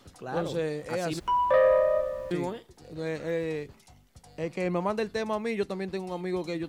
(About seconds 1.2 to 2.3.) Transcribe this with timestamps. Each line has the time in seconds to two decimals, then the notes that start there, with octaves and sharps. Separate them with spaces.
1.28 B5
1.51 C5 D5 D#5